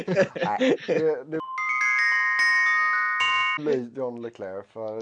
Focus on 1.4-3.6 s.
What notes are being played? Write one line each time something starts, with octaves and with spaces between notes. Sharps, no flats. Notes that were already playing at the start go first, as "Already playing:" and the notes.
Already playing: C6
D#6 C7
C#7
F#6 G#6 C7
A#6
C6
C6 A#6 C#7
D#6
F#6
C6 C#7 F7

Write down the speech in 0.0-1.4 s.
Nej, det, det,